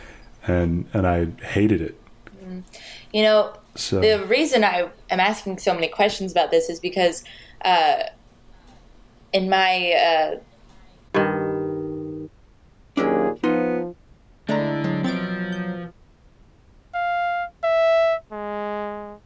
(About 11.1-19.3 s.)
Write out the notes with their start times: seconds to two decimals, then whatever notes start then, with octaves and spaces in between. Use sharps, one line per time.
11.14 G2 D#3
12.97 D#2 A#2 F#3 C#4 D4 G#4
13.44 F3 B3 D#4 F4 C6
14.49 D3 G#3 A3 D4 E4 A#5
14.84 F#3 G#3
15.04 B2 F3 C4 E5 A6 D7
15.52 G6
16.95 F5
17.64 E5
18.32 G#3